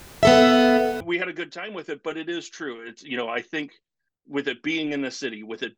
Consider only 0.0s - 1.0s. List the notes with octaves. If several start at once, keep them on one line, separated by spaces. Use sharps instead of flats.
B3 A4 E5